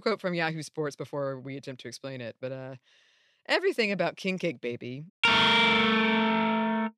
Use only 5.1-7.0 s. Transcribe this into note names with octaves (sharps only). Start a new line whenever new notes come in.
A3 A#4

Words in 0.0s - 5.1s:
quote from Yahoo Sports before we attempt to explain it. But uh, everything about King Cake Baby,